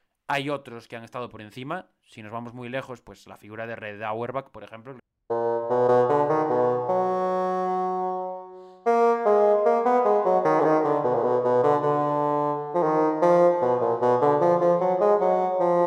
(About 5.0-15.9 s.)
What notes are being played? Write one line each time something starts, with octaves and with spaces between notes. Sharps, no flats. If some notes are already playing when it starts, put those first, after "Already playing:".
A#2
B2
B2
D3
D#3
B2
F#3
A#3
G#3
A#3
B3
G#3
F#3
D#3
D3
D#3
D3
B2
A#2
B2
B2
D3
D3
F3
D#3
F3
B2
A#2
B2
D3
F3
F3
F#3
G#3
F#3
F3